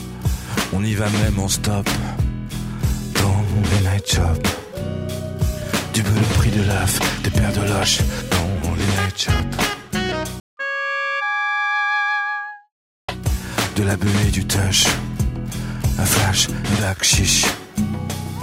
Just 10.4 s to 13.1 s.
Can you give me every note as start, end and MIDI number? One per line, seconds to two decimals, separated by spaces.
10.60 11.17 73
10.60 12.47 86
11.22 12.61 80